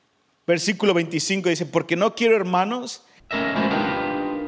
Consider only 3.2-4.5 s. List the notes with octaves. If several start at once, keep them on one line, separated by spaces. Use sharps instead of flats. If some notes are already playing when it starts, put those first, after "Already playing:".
A3 C#4 A#4 D#5 E5
G#3 B3 C#4 E4 F#4 C5
D4 D#4 F4 G4 A#4 B4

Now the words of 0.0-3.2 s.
versículo 25 dice, porque no quiero hermanos